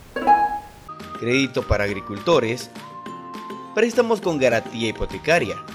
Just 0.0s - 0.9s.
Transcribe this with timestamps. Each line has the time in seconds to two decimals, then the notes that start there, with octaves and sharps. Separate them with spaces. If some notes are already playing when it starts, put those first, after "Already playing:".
0.16 C#5
0.22 E4
0.27 G#5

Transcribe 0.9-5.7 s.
Crédito para agricultores. Préstamos con garantía hipotecaria.